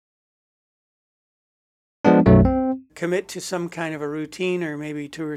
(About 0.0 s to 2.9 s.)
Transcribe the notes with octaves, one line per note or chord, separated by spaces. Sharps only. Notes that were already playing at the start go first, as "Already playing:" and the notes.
F3 G#3 B3 D4
B1 F#2 F#3 A3
C4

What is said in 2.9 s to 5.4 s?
commit to some kind of a routine, or maybe two or